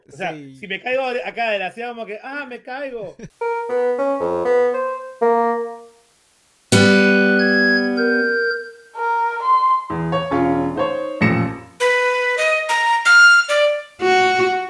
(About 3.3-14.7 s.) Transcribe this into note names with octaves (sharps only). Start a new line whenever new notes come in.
A#4
B3
C#4
F2
B3
C5
A#3
G3 B3 F#6
G#6
A#4 G6
A#4
C6
E2
C#5
E1 C#4 F4
D#4 C5 C#5
A1 F2 A#2 A#6 C#7 E7
B4
D#5
A#5
F6
D5
F#4